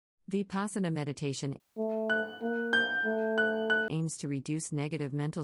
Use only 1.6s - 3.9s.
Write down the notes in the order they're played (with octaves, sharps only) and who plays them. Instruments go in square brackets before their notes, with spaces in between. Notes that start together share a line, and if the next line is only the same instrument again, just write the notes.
[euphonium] A3
[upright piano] F#6
[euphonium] A#3
[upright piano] G6
[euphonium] A3
[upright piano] F#6
F#6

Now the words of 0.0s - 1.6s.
Vipassana meditation